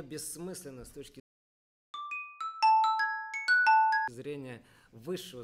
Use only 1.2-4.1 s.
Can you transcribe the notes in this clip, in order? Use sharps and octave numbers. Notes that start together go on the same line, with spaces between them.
D6
D#7
E6
A5
E6
G#6
C#7
F#6
A5
G#6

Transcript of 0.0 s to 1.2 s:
бессмысленно с точки